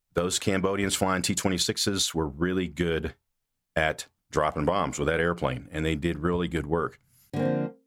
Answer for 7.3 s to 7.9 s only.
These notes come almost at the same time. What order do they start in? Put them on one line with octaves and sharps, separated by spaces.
D3 A#3 C4 D#3 F3